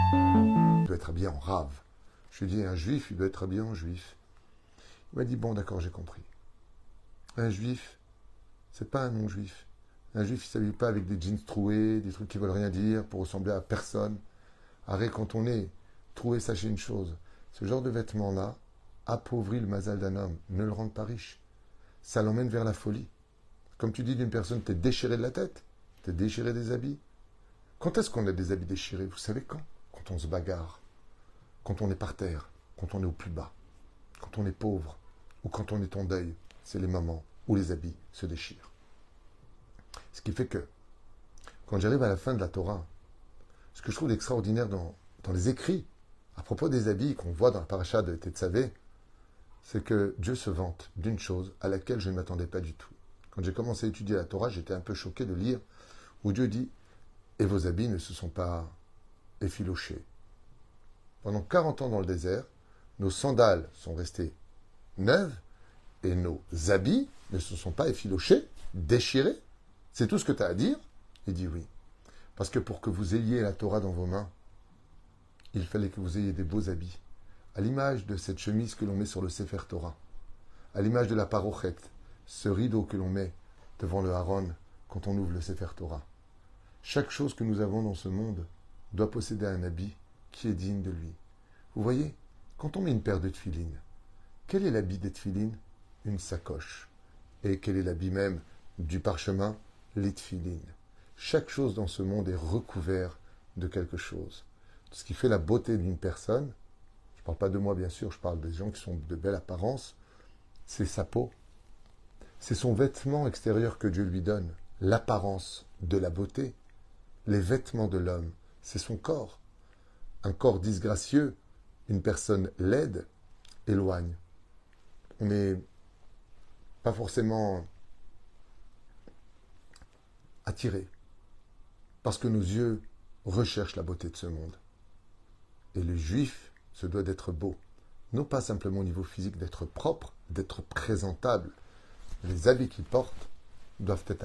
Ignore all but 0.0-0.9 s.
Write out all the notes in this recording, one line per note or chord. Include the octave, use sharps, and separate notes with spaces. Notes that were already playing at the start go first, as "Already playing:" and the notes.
Already playing: F#2 A5
C#4
A3
E3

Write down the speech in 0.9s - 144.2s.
doit être habillé en rave. Je lui dis, un juif, il doit être habillé en juif. Il m'a dit, bon, d'accord, j'ai compris. Un juif, c'est pas un non-juif. Un juif, il s'habille pas avec des jeans troués, des trucs qui veulent rien dire, pour ressembler à personne. Arrête, quand on est troué, sachez une chose. Ce genre de vêtements-là appauvrit le mazal d'un homme, ne le rend pas riche. Ça l'emmène vers la folie. Comme tu dis d'une personne, t'es déchiré de la tête, t'es déchiré des habits. Quand est-ce qu'on a des habits déchirés? Vous savez quand? Quand on se bagarre, quand on est par terre, quand on est au plus bas, quand on est pauvre ou quand on est en deuil. C'est les moments où les habits se déchirent. Ce qui fait que, quand j'arrive à la fin de la Torah, ce que je trouve extraordinaire dans, dans les écrits à propos des habits qu'on voit dans la paracha de Tetzavé, c'est que Dieu se vante d'une chose à laquelle je ne m'attendais pas du tout. Quand j'ai commencé à étudier la Torah, j'étais un peu choqué de lire où Dieu dit Et vos habits ne se sont pas effilochés. Pendant 40 ans dans le désert, nos sandales sont restées neuves et nos habits ne se sont pas effilochés, déchirés. C'est tout ce que tu as à dire? Il dit oui. Parce que pour que vous ayez la Torah dans vos mains, il fallait que vous ayez des beaux habits. À l'image de cette chemise que l'on met sur le Sefer Torah, à l'image de la parochet, ce rideau que l'on met devant le Haron quand on ouvre le Sefer Torah. Chaque chose que nous avons dans ce monde doit posséder un habit qui est digne de lui. Vous voyez, quand on met une paire de tefilines, quel est l'habit des tefilines? Une sacoche. Et quel est l'habit même du parchemin? Les tefilines. Chaque chose dans ce monde est recouvert de quelque chose. Ce qui fait la beauté d'une personne, je ne parle pas de moi bien sûr, je parle des gens qui sont de belle apparence, c'est sa peau, c'est son vêtement extérieur que Dieu lui donne, l'apparence de la beauté. Les vêtements de l'homme, c'est son corps. Un corps disgracieux, une personne laide, éloigne. On n'est pas forcément attiré, parce que nos yeux recherchent la beauté de ce monde. Et le juif se doit d'être beau, non pas simplement au niveau physique, d'être propre, d'être présentable, les habits qu'il porte doivent être